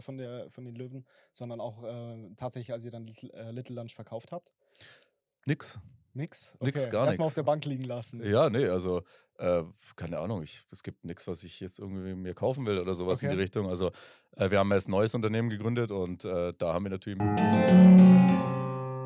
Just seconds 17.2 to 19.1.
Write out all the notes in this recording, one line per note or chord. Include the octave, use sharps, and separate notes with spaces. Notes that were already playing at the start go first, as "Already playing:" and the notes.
Already playing: G#2
A3
C4
F#3
C3 C#4
C3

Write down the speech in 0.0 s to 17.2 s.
von der von den Löwen, sondern auch äh, tatsächlich, als ihr dann Little, äh, Little Lunch verkauft habt. Nix. Nix? Nix, gar Erstmal nix. auf der Bank liegen lassen. Ja, nee, also äh, keine Ahnung. Ich, es gibt nichts, was ich jetzt irgendwie mir kaufen will oder sowas in Okay. die Richtung. Also äh, wir haben erst ein neues Unternehmen gegründet und äh, da haben wir natürlich ein